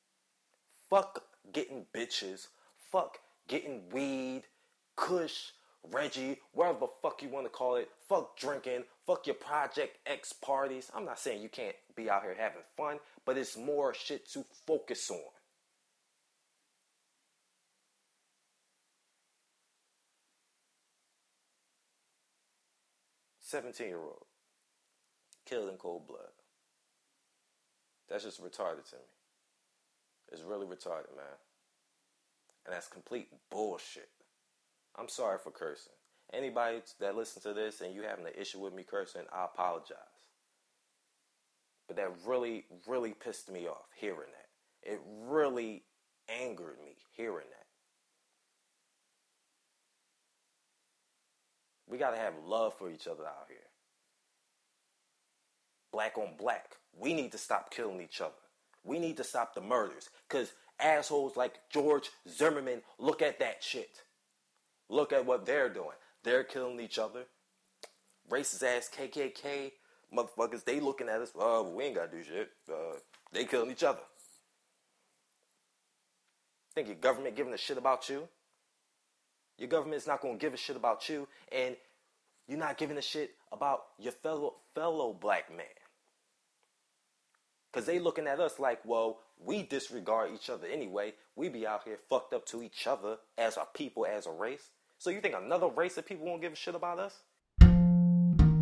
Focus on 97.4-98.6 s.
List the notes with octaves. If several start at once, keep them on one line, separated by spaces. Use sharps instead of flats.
F3
D#3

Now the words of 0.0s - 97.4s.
Fuck getting bitches. Fuck getting weed, kush, Reggie, whatever the fuck you want to call it. Fuck drinking. Fuck your Project X parties. I'm not saying you can't be out here having fun, but it's more shit to focus on. Seventeen year old killed in cold blood. That's just retarded to me. It's really retarded, man. And that's complete bullshit. I'm sorry for cursing. Anybody that listens to this and you having an issue with me cursing, I apologize. But that really, really pissed me off hearing that. It really angered me hearing that. We got to have love for each other out here. Black on black. We need to stop killing each other. We need to stop the murders. Because assholes like George Zimmerman look at that shit. Look at what they're doing. They're killing each other. Racist ass KKK motherfuckers, they looking at us, oh, we ain't gotta do shit. Uh, they killing each other. Think your government giving a shit about you? Your government's not gonna give a shit about you, and you're not giving a shit about your fellow fellow black man. Because they looking at us like, well, we disregard each other anyway. We be out here fucked up to each other as a people, as a race. So you think another race of people won't give a shit about us?